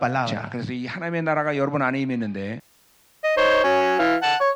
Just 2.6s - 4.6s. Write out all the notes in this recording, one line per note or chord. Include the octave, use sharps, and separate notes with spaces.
D#5
D#4 C5 C#5
F#3 C#4
E3 F5
F#5 A5
C#5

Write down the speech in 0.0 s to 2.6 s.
palabra. 그래서 이 하나님의 나라가 여러분 안에 임했는데